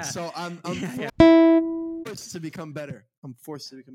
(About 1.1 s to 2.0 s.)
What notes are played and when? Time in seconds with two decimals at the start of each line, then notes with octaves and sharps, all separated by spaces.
1.20 E4